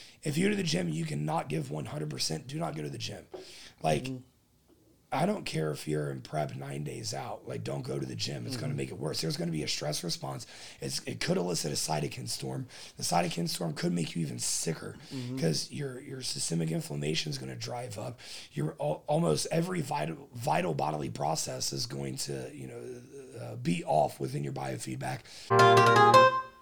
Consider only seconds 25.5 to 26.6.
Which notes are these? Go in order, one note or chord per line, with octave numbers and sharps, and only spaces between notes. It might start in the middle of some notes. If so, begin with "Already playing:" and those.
Already playing: A#2 G3 A#3
F4
G4
A#4
G#4
C5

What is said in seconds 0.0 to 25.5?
if you go to the gym you cannot give 100% do not go to the gym. Like mm-hmm I don't care if you're in prep nine days out. Like, don't go to the gym. It's mm-hmm. going to make it worse. There's going to be a stress response. It's, it could elicit a cytokine storm. The cytokine storm could make you even sicker because mm-hmm. your your systemic inflammation is going to drive up. Your almost every vital vital bodily process is going to you know uh, be off within your biofeedback.